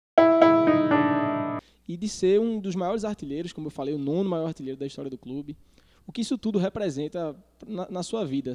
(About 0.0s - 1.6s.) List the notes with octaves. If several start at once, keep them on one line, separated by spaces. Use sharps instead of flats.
E4
E4
D#4
D4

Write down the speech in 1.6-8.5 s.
e de ser um dos maiores artilheiros, como eu falei, o nono maior artilheiro da história do clube. O que isso tudo representa na, na sua vida?